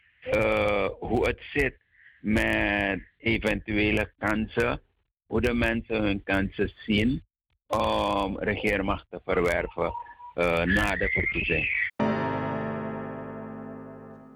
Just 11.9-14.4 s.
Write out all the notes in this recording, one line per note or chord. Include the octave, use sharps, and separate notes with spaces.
G#1 C3 A3 D5 A#5